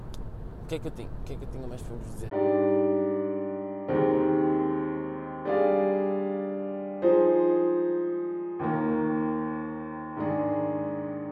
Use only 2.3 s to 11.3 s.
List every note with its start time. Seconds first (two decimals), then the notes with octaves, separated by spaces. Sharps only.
2.31 G#2 G3 D4 G4 D5
3.88 D#2 D#3 G#3 C4 G4
5.45 G3 D4 G#4 D5 F5
7.02 F3 G#3 D#4 G#4 C5
8.59 D#2 D#3 A#3
10.16 G#2 D#3 G#3 D4 G#4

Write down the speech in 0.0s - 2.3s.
o que é que eu tinha, o que é que eu tinha mais para vos dizer?